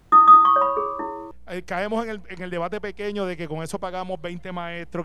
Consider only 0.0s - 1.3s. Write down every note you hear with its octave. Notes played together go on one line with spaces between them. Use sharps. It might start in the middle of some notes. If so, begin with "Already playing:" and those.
E4 D#6
D#6
E4
C#6
C#5
B5
G#4
E4